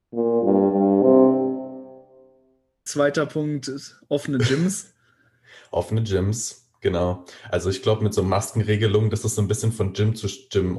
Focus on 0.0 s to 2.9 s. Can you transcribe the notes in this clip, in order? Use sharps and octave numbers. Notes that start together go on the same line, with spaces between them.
A#2
G2
G2
C3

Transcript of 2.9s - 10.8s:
Zweiter Punkt, offene Gyms. offene Gyms, genau. Also ich glaube, mit so Maskenregelungen, das ist so ein bisschen von Gym zu Gym